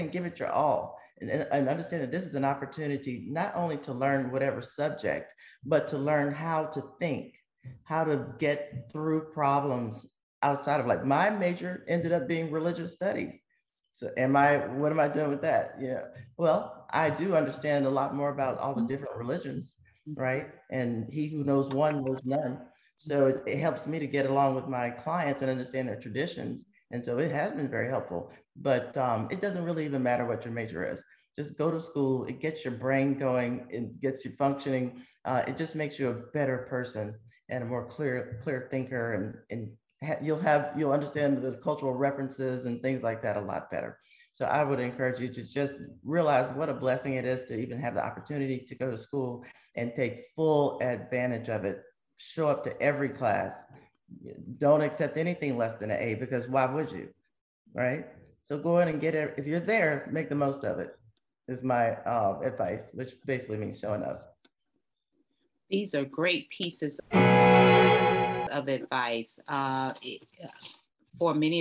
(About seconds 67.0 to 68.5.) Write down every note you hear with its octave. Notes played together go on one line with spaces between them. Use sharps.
B2 F#3 F#4 A4 B4 G#5